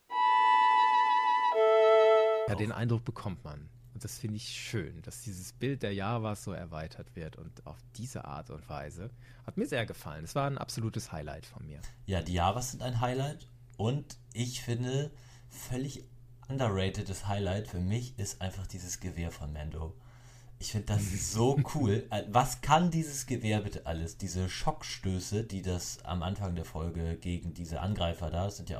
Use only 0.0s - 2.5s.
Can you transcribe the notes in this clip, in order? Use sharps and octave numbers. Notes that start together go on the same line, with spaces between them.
A5 B5
A4 E5